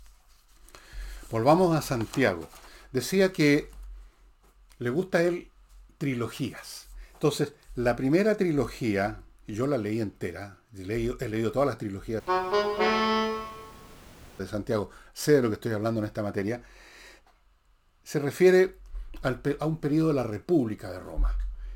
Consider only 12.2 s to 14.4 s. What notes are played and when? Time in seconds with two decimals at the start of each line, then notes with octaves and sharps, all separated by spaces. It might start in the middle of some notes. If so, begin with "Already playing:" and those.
12.29 F#3
12.53 G#3
12.79 F#3 A3